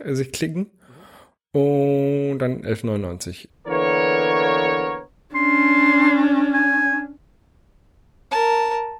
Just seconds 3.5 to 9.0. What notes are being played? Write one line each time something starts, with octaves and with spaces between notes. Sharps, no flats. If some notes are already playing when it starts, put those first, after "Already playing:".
D3 E3 A#3 B3 A#4 C#5
C#4 D4 C6
G#5
A#4 A5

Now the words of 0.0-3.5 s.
äh, sich klicken. Und dann 11,99.